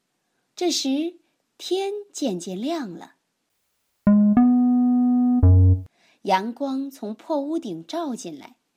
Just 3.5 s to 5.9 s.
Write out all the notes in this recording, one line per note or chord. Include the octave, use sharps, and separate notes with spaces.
G#3
B3
F#2